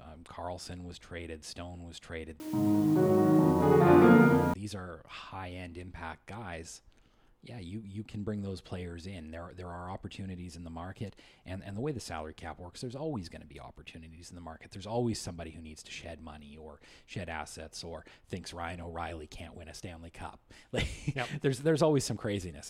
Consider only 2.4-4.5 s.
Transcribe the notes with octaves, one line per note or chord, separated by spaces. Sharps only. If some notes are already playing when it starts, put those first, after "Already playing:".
Already playing: D#4
G#2
D#3
G#2 F#3 F#4
D#3
F2
D3 G#4
F#4
F#2 F3 F4
D4
B3
D3 A#3 A#4
F2